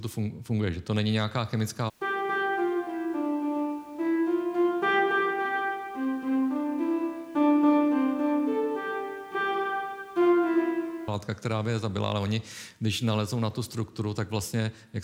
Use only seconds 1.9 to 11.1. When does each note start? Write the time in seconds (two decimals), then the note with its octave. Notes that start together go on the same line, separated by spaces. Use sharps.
2.02 G4
2.29 G4
2.58 F4
2.86 E4
3.14 D4
3.42 D4
3.99 E4
4.26 F4
4.54 F4
4.82 G4
5.11 G4
5.39 G4
5.95 C4
6.22 C4
6.51 D4
6.79 E4
7.35 D4
7.63 D4
7.92 C4
8.19 D4
8.47 A4
8.76 G4
9.32 G4
10.16 F4
10.44 E4